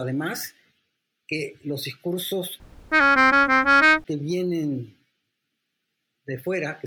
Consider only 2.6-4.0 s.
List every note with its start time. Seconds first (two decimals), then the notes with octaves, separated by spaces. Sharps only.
2.92 D#4
3.00 C#4
3.16 C4
3.32 C#4
3.49 C4
3.66 C#4
3.82 D#4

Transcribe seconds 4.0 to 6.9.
que vienen de fuera, que